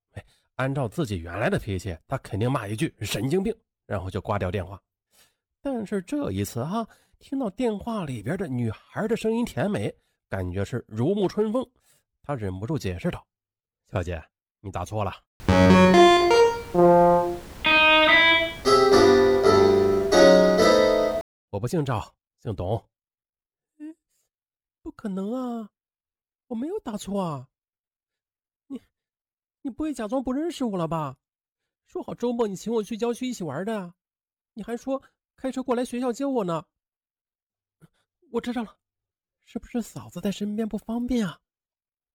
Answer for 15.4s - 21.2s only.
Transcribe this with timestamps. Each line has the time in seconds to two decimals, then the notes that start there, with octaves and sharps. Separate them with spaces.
15.49 F#2
15.70 F#3
15.94 F4
16.31 A#4
16.75 F3
17.66 D#4
18.09 E4
18.65 C4 G4 G#4 E5
18.92 G2 F3 B3 D4 A5 D6
19.44 D2 G2 A4
20.12 F#3 G#3 C#4 D#4 F4 F#4
20.58 A3 B3 D#4 E4 C5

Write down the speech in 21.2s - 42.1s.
我不姓赵，姓董。”“嗯，不可能啊，我没有打错啊。你，你不会假装不认识我了吧？说好周末你请我去郊区一起玩的，你还说开车过来学校接我呢。我知道了。”是不是嫂子在身边不方便啊？